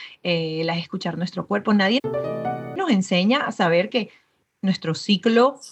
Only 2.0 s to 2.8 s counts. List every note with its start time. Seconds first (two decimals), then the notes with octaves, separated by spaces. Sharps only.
2.04 C3 A4
2.14 D5
2.24 E3 D#5
2.28 A3
2.45 C3 F#5